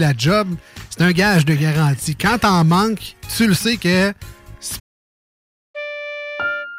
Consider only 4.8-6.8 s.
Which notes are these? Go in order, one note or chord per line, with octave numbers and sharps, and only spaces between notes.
D5
F6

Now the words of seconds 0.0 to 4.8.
la job. C'est un gage de garantie. Quand t'en manques, tu le sais que c'est